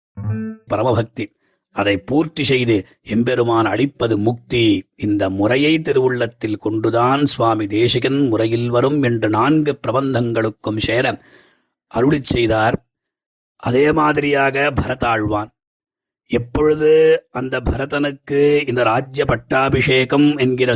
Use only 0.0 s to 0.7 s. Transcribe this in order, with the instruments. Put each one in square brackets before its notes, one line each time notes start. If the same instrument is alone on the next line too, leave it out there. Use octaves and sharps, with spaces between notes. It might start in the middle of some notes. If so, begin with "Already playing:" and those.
[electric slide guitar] G2
G#2
A3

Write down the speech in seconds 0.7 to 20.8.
பரமபக்தி. அதை பூர்த்தி செய்து எம்பெருமான் அளிப்பது முக்தி. இந்த முறையை திருவுள்ளத்தில் கொண்டுதான் சுவாமி தேசிகன் முறையில் வரும் என்று நான்கு பிரபந்தங்களுக்கும் சேர அருளிச் செய்தார். அதே மாதிரியாக பரதாழ்வான். எப்பொழுது அந்த பரதனுக்கு இந்த ராஜ்ய பட்டாபிஷேகம் என்கிற